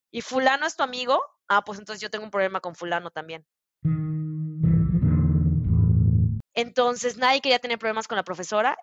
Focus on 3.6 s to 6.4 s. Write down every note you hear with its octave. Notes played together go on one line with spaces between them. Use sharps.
D#3
D1 G1 C2 E3
E3 F3
E2 A#2 D3 D#3
G1 E2 A2